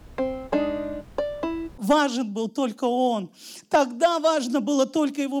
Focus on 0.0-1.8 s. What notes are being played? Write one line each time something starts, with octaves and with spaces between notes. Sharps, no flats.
C4
G#3 D4 D#4
D5
E4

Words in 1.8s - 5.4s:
важен был только Он. Тогда важно было только Его